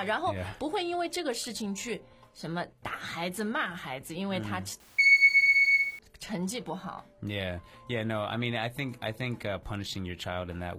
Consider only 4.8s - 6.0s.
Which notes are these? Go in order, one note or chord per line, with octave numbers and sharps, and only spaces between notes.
C#7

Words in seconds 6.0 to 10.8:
成绩不好。Yeah, yeah, no, I mean, I think, I think uh, punishing your child in that